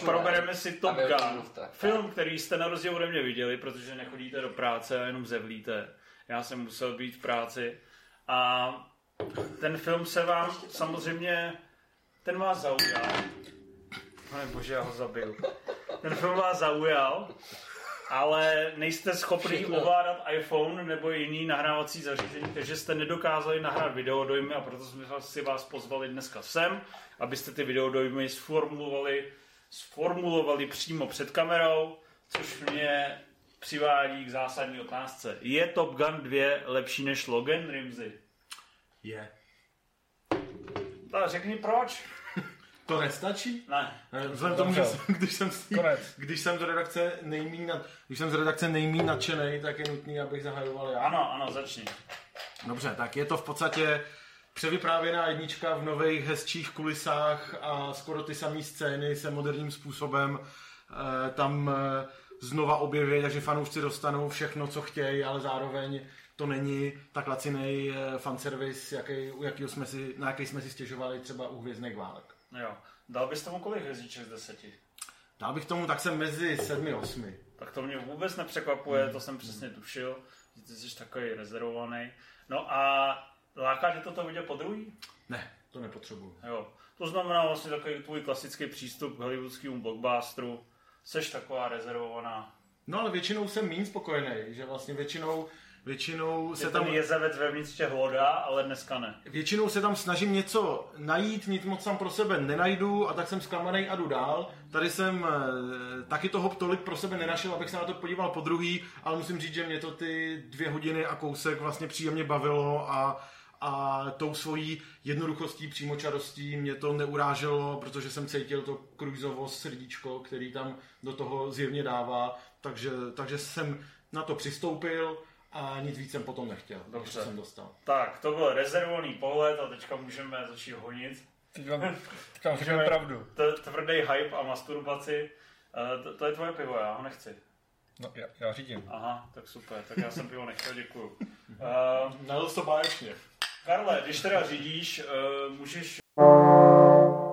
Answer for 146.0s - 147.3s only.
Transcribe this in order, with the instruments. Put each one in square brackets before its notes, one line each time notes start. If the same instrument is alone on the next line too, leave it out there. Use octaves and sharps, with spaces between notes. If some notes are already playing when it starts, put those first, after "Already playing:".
[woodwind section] D3 F3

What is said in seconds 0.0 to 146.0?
probereme si Top Gun. Film, který jste na rozdíl ode mě viděli, protože nechodíte do práce a jenom zevlíte. Já jsem musel být v práci. A ten film se vám samozřejmě, ten vás zaujal. Pane bože, já ho zabil. Ten film vás zaujal, ale nejste schopný Všechno. ovládat iPhone nebo jiný nahrávací zařízení, takže jste nedokázali nahrát videodojmy a proto jsme si vás pozvali dneska sem, abyste ty videodojmy sformulovali, sformulovali přímo před kamerou, což mě přivádí k zásadní otázce. Je Top Gun 2 lepší než Logan Rimzy? Je. Tak řekni proč. To nestačí? Ne. Ne, Vzhledem tomu, že jsem, když jsem, si, Konec. když jsem z redakce nejmín, nad, když jsem z redakce nejmín nadšenej, tak je nutný, abych zahajoval já. Ano, ano, začni. Dobře, tak je to v podstatě převyprávěná jednička v nových hezčích kulisách a skoro ty samé scény se moderním způsobem eh, tam eh, znova objeví, takže fanoušci dostanou všechno, co chtějí, ale zároveň to není tak laciný eh, fanservice, jaký, u jakýho jsme si, na jaký jsme si stěžovali třeba u Hvězdných válek. Jo. Dal bys tomu kolik hvězdiček z deseti? Dal bych tomu, tak jsem mezi sedmi, osmi. Tak to mě vůbec nepřekvapuje, to jsem přesně tušil, že ty jsi takový rezervovaný. No a láká tě toto vidět po druhý? Ne, to nepotřebuju. Jo. To znamená vlastně takový tvůj klasický přístup k hollywoodskému blockbusteru. Seš taková rezervovaná. No ale většinou jsem méně spokojený, že vlastně většinou, většinou Se se tam tam... jezevec vevnitř tě hlodá, ale dneska ne. Většinou se tam snažím něco najít, nic moc tam pro sebe nenajdu a tak jsem zklamaný a jdu dál. Tady jsem e, taky toho tolik pro sebe nenašel, abych se na to podíval po druhý, ale musím říct, že mě to ty dvě hodiny a kousek vlastně příjemně bavilo a a tou svojí jednoduchostí, přímočarostí mě to neuráželo, protože jsem cítil to kruizovo srdíčko, který tam do toho zjevně dává, takže, takže jsem na to přistoupil a nic víc jsem potom nechtěl, Dobře. jsem dostal. Tak, to byl rezervovaný pohled a teďka můžeme začít honit. Teď vám, teď vám řeknu pravdu. T- tvrdý hype a masturbaci. Eh, to, to je tvoje pivo, já ho nechci. No, já, já řídím. Aha, tak super, tak já jsem pivo nechtěl, děkuju. Uh, Nalil to báječně. Karle, když teda řídíš, uh, můžeš